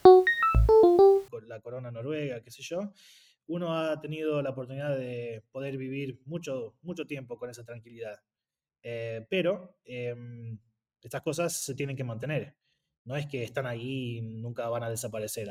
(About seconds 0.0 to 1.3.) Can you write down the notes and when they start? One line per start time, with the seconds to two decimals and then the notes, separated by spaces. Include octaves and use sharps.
0.05 F#4
0.27 A#6
0.43 E6
0.55 A1
0.69 A4
0.83 F4
0.99 G4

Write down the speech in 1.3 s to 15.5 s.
la corona noruega, qué sé yo, uno ha tenido la oportunidad de poder vivir mucho, mucho tiempo con esa tranquilidad. Eh, pero em, estas cosas se tienen que mantener. No es que están ahí y nunca van a desaparecer.